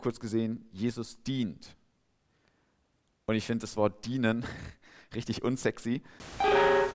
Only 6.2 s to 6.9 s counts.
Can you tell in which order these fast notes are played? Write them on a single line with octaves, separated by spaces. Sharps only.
G5 G#4 G4 C#5 A#5